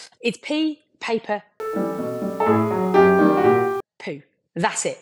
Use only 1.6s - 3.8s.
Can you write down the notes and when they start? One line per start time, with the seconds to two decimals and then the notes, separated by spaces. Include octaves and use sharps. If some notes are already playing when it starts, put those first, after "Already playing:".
Already playing: A4
1.73 E3 G3
1.98 B2
2.22 G3
2.40 A4
2.46 A2 G#4
2.71 F#3
2.94 F#2 G4
3.19 D#3 G3
3.37 F#4
3.44 A#2 G4